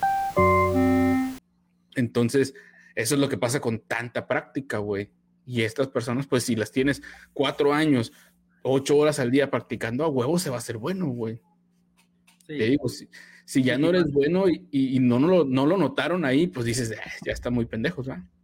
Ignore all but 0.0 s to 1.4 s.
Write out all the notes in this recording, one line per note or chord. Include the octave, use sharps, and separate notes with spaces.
G5
F#2 F#4 D5 C6
C4